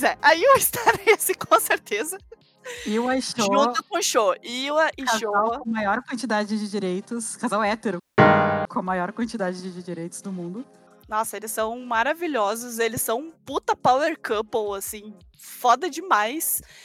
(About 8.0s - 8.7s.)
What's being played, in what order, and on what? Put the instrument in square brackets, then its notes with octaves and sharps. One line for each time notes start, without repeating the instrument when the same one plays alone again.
[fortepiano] G2 D#3 G#3